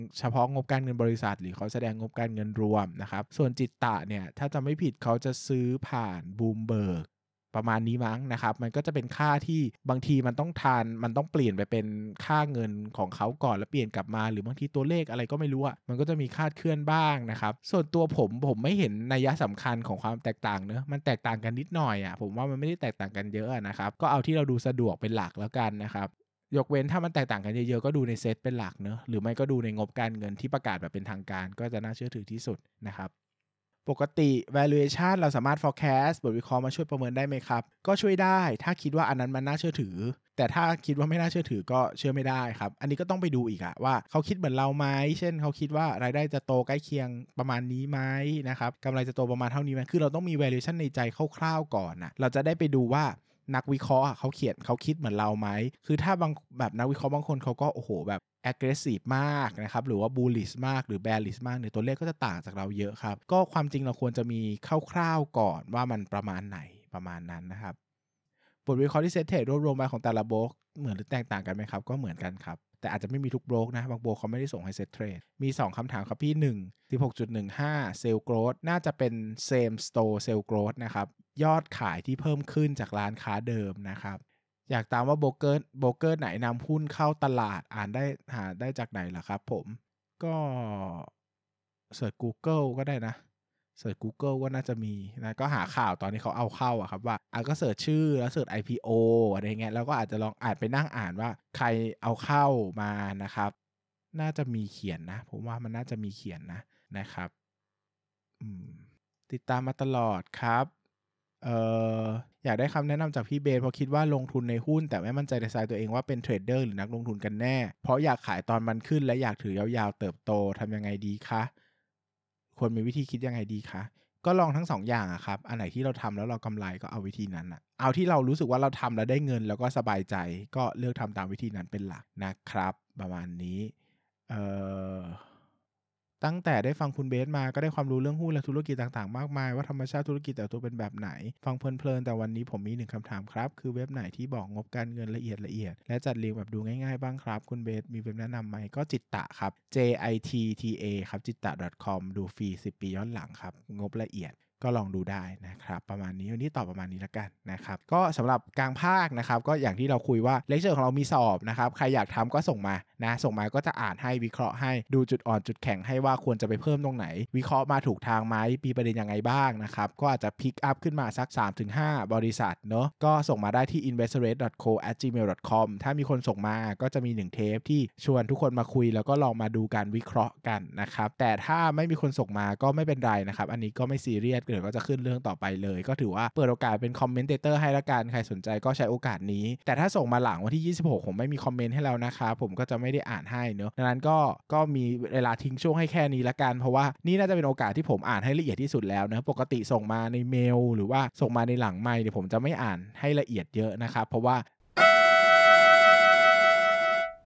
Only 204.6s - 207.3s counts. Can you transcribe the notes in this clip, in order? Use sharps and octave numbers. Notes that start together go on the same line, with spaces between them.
E5 F#5